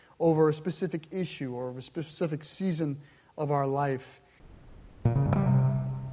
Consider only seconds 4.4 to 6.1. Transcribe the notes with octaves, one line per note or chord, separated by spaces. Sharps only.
A#2
C#3
G2
G3
C3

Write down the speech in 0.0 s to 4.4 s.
over a specific issue or a specific season of our life.